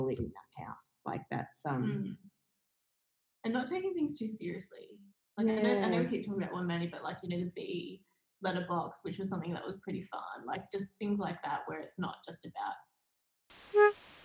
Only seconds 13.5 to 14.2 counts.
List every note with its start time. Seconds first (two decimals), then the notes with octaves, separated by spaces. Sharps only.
13.74 G#4